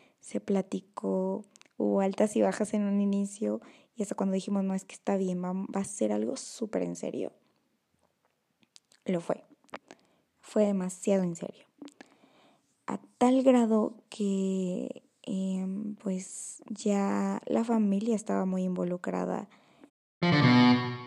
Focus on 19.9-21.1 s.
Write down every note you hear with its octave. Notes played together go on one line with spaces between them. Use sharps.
F3
D3
B2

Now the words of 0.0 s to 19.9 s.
se platicó, hubo altas y bajas en un inicio y hasta cuando dijimos, no, es que está bien, va, a ser algo súper en serio. Lo fue. Fue demasiado en serio. A tal grado que em, pues ya la familia estaba muy involucrada